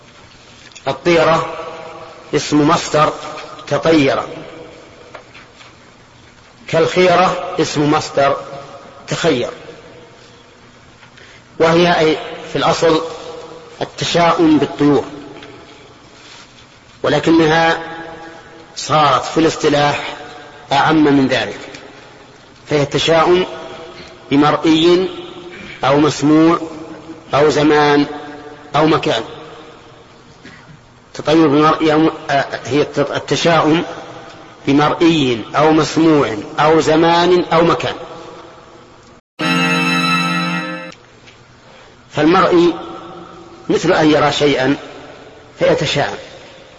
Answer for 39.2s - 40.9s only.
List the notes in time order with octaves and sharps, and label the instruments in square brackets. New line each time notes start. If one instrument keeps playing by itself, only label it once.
[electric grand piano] D#3 C4 [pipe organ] F3 [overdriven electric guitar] D#4 [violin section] E6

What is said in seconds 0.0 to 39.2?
الطيرة اسم مصدر تطير. كالخيرة اسم مصدر تخير. وهي أي في الأصل التشاؤم بالطيور. ولكنها صارت في الاصطلاح أعم من ذلك. فهي التشاؤم بمرئي أو مسموع أو زمان أو مكان. بمرئي أو آه، هي التشاؤم بمرئي أو مسموع أو زمان أو مكان.